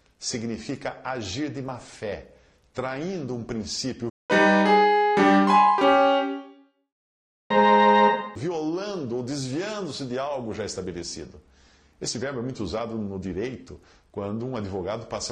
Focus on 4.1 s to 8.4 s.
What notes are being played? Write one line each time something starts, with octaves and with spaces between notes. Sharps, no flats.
G3 D#4 B4
G#4
G3 D4 G4
G#5 B5 C6
C#4 G4
G#3 C5 A#5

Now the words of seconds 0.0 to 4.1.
significa agir de má fé, traindo um princípio,